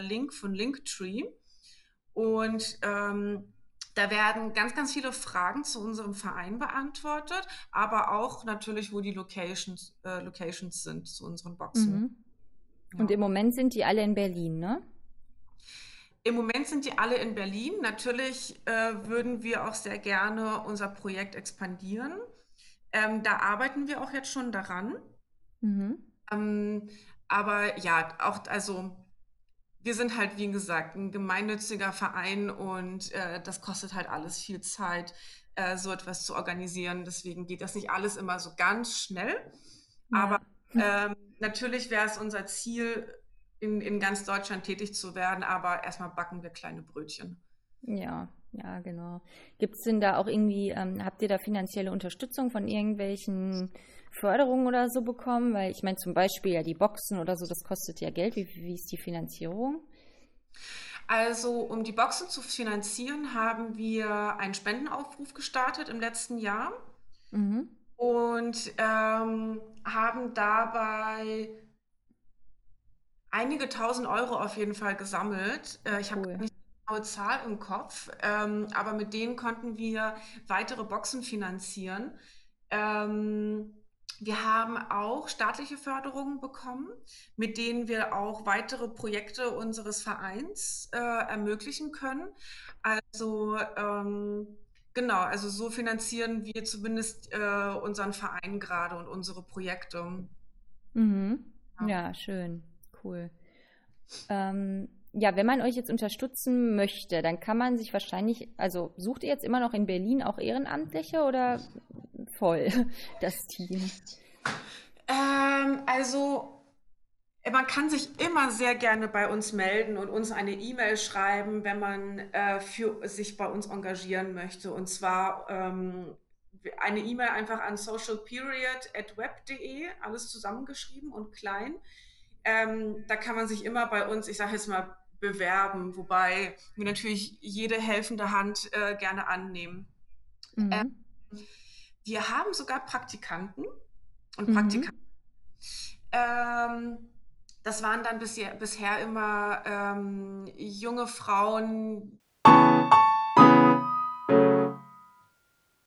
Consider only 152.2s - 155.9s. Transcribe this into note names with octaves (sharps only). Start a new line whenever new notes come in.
C#3 E3 B3 A5 C#6
A5 C#6
C#3 E3 B3 B5 D#6
C#3 F#3 A3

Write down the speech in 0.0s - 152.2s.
Link von Linktree. Und ähm, da werden ganz, ganz viele Fragen zu unserem Verein beantwortet, aber auch natürlich, wo die Locations, äh, Locations sind zu unseren Boxen. Mhm. Und ja. im Moment sind die alle in Berlin, ne? Im Moment sind die alle in Berlin. Natürlich äh, würden wir auch sehr gerne unser Projekt expandieren. Ähm, da arbeiten wir auch jetzt schon daran. Mhm. Ähm, aber ja, auch, also wir sind halt, wie gesagt, ein gemeinnütziger Verein und äh, das kostet halt alles viel Zeit, äh, so etwas zu organisieren. Deswegen geht das nicht alles immer so ganz schnell. Ja. Aber ähm, natürlich wäre es unser Ziel, in, in ganz Deutschland tätig zu werden, aber erstmal backen wir kleine Brötchen. Ja, ja, genau. Gibt es denn da auch irgendwie, ähm, habt ihr da finanzielle Unterstützung von irgendwelchen Förderungen oder so bekommen? Weil ich meine zum Beispiel ja die Boxen oder so, das kostet ja Geld. Wie, wie ist die Finanzierung? Also um die Boxen zu finanzieren, haben wir einen Spendenaufruf gestartet im letzten Jahr mhm. und ähm, haben dabei einige tausend Euro auf jeden Fall gesammelt. Äh, ich habe nicht die genaue Zahl im Kopf, ähm, aber mit denen konnten wir weitere Boxen finanzieren. Ähm, wir haben auch staatliche Förderungen bekommen, mit denen wir auch weitere Projekte unseres Vereins äh, ermöglichen können. Also ähm, genau, also so finanzieren wir zumindest äh, unseren Verein gerade und unsere Projekte. Mhm. Ja. ja, schön cool. Ähm, ja, wenn man euch jetzt unterstützen möchte, dann kann man sich wahrscheinlich, also sucht ihr jetzt immer noch in Berlin auch Ehrenamtliche oder voll das Team? Ähm, also man kann sich immer sehr gerne bei uns melden und uns eine E-Mail schreiben, wenn man äh, für sich bei uns engagieren möchte. Und zwar ähm, eine E-Mail einfach an socialperiod@web.de, alles zusammengeschrieben und klein. Ähm, da kann man sich immer bei uns, ich sage jetzt mal, bewerben, wobei wir natürlich jede helfende Hand äh, gerne annehmen. Mhm. Ähm, wir haben sogar Praktikanten und mhm. Praktikanten. Ähm, das waren dann bisher, bisher immer ähm, junge Frauen,